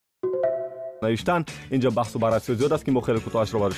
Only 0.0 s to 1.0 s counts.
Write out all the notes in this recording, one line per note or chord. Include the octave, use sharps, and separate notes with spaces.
F#4
C5
E5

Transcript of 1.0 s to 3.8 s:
навиштан инҷо баҳсу баррасиё зиёд аст ки мо хеле кӯтоҳашро барои